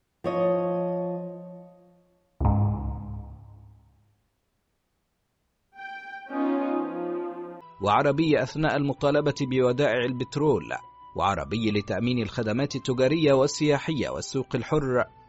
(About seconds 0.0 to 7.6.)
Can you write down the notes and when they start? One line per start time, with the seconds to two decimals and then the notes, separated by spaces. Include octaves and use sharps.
0.24 F3 C#5 D#5
2.40 C#2 G#2
5.77 G5
6.28 B3 C#4 D#4 F4
6.77 F3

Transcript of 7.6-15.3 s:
وعربي أثناء المطالبة بودائع البترول وعربي لتأمين الخدمات التجارية والسياحية والسوق الحر